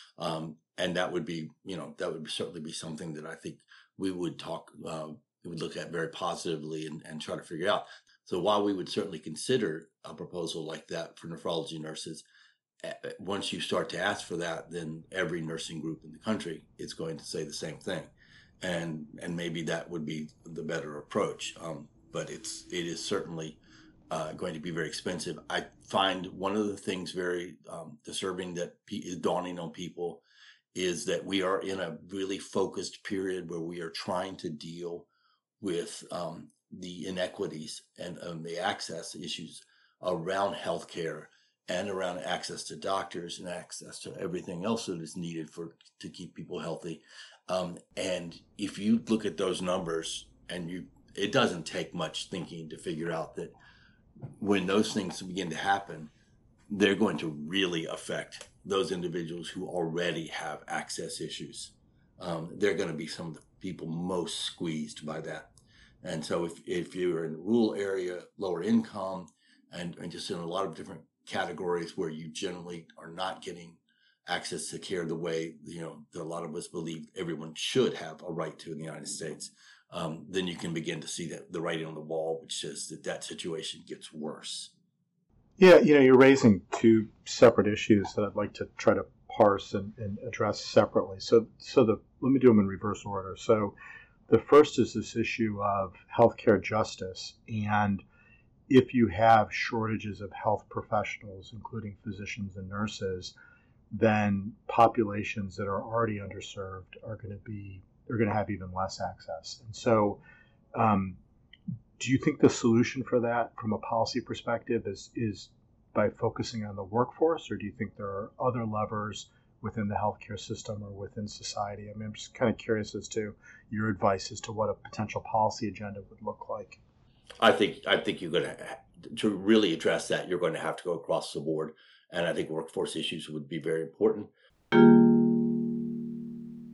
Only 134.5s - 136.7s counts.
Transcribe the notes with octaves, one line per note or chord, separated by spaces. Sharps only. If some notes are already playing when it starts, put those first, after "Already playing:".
D#3 G3 A#3 F4 G4 G#4